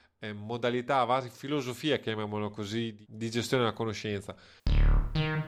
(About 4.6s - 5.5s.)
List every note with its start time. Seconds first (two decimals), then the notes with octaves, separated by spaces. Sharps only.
4.67 D1
5.15 D#3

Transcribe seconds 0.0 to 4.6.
eh, modalità, a varie filosofie, chiamiamolo così, di, di gestione della conoscenza.